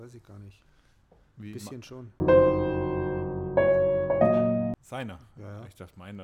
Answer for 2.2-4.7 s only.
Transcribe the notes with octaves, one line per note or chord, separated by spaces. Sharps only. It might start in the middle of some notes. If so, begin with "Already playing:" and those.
Already playing: F#1 F2 D#3 F#3
C5
C#5
C#5
A#2 F#3 A#3 D#5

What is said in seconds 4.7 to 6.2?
Seiner? Ja, ja. Ich dachte meiner.